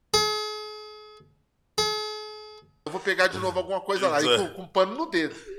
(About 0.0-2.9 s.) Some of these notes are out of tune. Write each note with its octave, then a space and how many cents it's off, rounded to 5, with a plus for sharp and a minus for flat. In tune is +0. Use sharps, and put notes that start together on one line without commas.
G#4 +40
G#4 +45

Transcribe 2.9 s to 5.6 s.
Eu vou pegar de novo alguma coisa lá. E com, com pano no dedo.